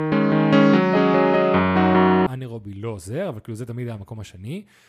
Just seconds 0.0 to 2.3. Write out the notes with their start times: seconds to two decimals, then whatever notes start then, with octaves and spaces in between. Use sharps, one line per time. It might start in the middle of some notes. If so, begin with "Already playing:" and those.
Already playing: D#3
0.12 G#3 C#4
0.32 D#3
0.52 G#3 C#4
0.73 F#3
0.93 C#4 G#4 D#5
1.14 F#3
1.34 C#4 G#4 D#5
1.54 F#2
1.75 F#3 D#4 F#4
1.95 F#2